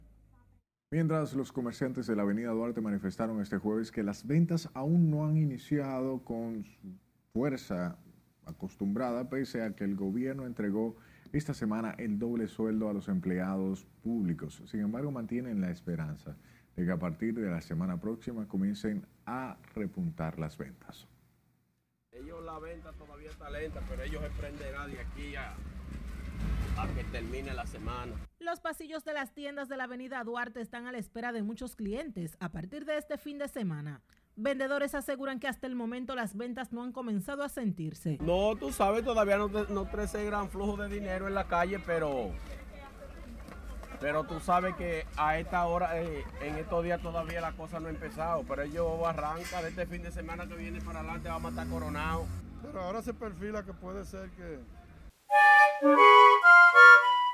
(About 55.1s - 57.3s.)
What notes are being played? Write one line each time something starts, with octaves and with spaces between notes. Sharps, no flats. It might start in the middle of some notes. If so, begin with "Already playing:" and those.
D5 G#5
D4 C#5
G#4 B4 B5 C#6
F5 C6 F6
B4 D5 C#6 F6
B5